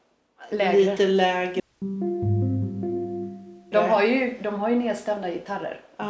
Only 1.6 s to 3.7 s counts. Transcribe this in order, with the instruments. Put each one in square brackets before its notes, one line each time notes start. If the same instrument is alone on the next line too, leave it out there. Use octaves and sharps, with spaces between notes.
[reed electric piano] G3
F4
G#2
C4
G3
F4